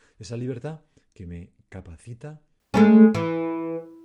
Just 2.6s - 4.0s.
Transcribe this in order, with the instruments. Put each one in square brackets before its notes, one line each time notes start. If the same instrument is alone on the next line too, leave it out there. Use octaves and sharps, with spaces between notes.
[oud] G#3 A3 C#4
E3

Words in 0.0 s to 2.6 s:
Esa libertad que me capacita